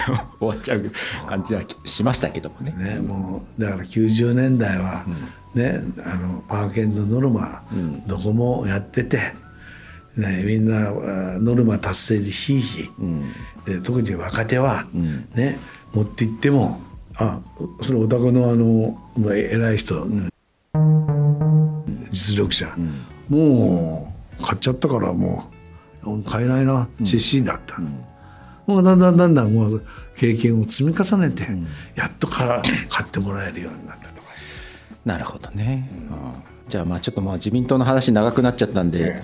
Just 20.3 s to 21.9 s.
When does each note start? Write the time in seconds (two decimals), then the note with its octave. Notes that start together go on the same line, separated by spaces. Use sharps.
20.75 D#3
21.08 D3
21.41 D#3